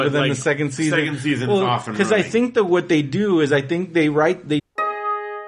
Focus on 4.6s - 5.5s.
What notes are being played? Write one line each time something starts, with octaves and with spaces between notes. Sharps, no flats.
G#4 D#5